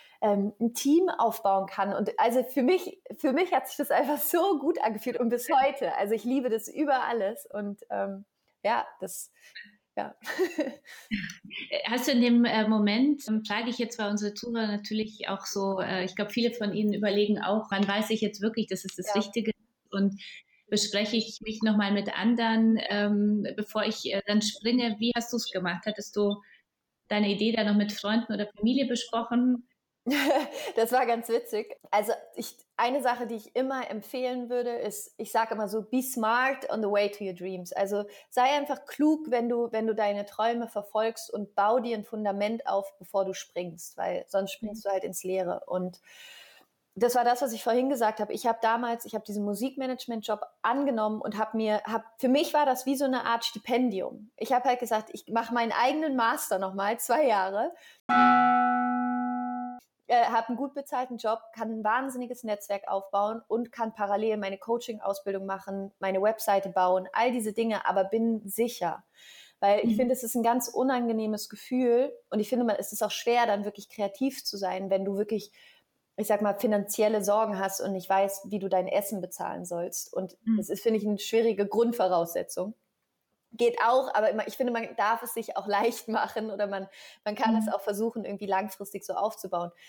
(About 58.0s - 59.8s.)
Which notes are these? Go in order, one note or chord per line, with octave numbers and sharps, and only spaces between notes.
B3 F#5 G#5 E6 F#6 B6